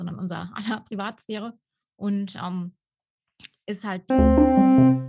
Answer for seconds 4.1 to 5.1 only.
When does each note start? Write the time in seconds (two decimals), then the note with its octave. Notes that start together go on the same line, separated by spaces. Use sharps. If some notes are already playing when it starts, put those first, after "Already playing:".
Already playing: C4
4.18 D2
4.38 D4
4.57 G3
4.78 C3